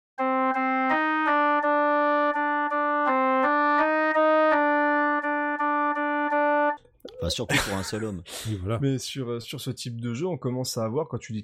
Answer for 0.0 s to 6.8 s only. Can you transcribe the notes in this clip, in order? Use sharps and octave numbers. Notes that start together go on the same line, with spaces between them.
C4 C5
C4 C5
D#4 D#5
D4 D5
D4 D5
D4 D5
D4 D5
C4 C5
D4 D5
D#4 D#5
D#4 D#5
D4 D5
D4 D5
D4 D5
D4 D5
D4 D5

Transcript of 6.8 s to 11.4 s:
Enfin, surtout pour un seul homme. Voilà. Mais sur euh, sur ce type de jeu, on commence à avoir quand tu lis